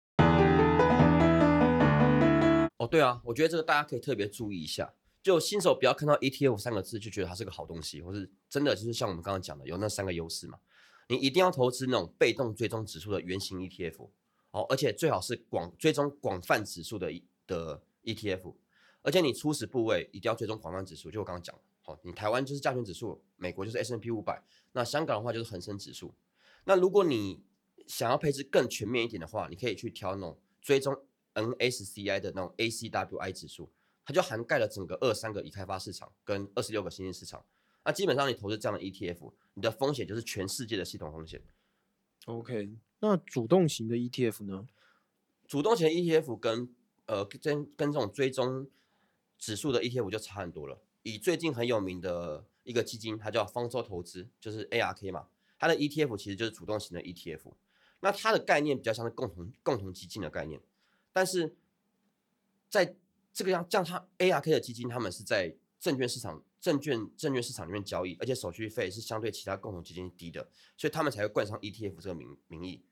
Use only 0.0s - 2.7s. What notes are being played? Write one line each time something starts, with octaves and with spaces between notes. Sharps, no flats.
E2 D3 D4
G4
A4
B4
B3
E2 E3 D4
E4
D4
B3
D2 D3 D4
B3
E4
E4